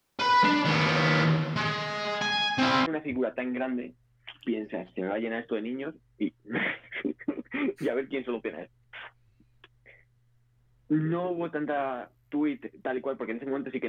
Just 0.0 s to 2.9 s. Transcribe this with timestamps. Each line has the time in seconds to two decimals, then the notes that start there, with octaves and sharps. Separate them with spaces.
0.19 B4 B5
0.44 D4
0.65 D#2 B3
1.57 G#3
2.21 G#5
2.58 C4 E4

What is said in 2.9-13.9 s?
una figura tan grande, piensas, se me va a llenar esto de niños y, y a ver quién soluciona esto. No hubo tanta tweet tal y cual, porque en ese momento sí que